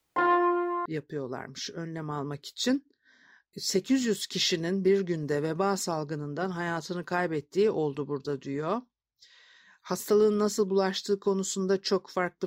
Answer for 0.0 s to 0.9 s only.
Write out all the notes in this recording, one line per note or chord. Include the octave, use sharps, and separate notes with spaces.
F4 C6